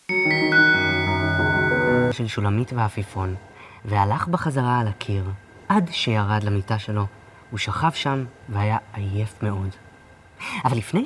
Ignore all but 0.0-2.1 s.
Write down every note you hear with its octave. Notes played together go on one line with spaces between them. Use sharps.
F#3 C#7
D#3
B6
D#3
F#6
D#3
F#2
F#3
F#2
D#3
C#2
F#3
B3
B2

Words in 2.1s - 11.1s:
של שולמית והעפיפון, והלך בחזרה על הקיר, עד שירד למיטה שלו. הוא שכב שם והיה עייף מאוד. אבל לפני